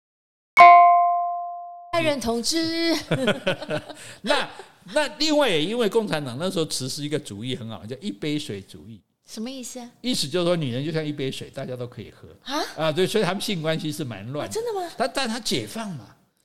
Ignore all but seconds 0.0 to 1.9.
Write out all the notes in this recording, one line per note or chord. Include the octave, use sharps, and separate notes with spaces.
F5 C6 C#7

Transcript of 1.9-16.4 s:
爱人同志，那那另外也因为共产党那时候实施一个主义很好，叫一杯水主义。什么意思啊？意思就是说，女人就像一杯水，大家都可以喝啊啊！对，所以他们性关系是蛮乱的。真的吗？但但他解放嘛，